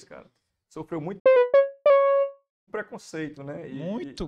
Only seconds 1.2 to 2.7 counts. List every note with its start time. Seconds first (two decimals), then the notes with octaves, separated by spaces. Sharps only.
1.26 C5
1.36 B4
1.54 C#5
1.86 D5
1.90 C#5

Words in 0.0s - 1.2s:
cara, sofreu muito